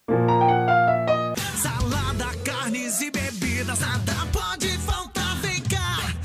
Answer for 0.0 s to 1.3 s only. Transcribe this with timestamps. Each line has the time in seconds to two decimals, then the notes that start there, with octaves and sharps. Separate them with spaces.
0.08 A#2 F3 A#3
0.28 A#5
0.41 G5
0.48 F#5
0.68 F5
0.87 E5
1.07 D#5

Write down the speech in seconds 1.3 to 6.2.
Salada, carnes e bebidas, nada pode faltar. Vem cá,